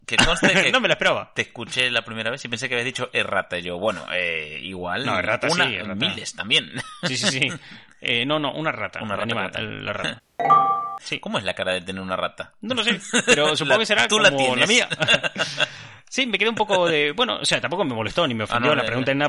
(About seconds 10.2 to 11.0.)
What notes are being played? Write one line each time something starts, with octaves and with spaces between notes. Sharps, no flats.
F5
G5
D6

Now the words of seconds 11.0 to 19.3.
Sí. ¿Cómo es la cara de tener una rata? No lo sé, pero supongo La- que será tú como la la, tienes. mía. Sí, me quedé un poco de... Bueno, o sea, tampoco me molestó ni me ofendió Ah, no, la pregunta ni nada